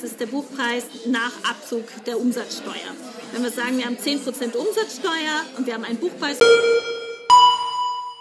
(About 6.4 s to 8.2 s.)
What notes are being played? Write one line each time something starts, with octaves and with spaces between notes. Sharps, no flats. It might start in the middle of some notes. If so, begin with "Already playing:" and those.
A#4
B5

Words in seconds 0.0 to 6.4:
ist der Buchpreis nach Abzug der Umsatzsteuer. Wenn wir sagen, wir haben 10% Umsatzsteuer und wir haben einen Buchpreis